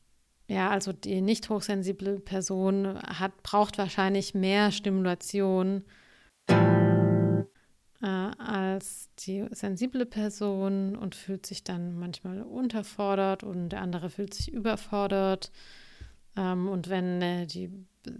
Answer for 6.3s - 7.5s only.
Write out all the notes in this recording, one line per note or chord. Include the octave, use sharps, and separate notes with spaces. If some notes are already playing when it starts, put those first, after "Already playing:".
A2 E3 F3 G3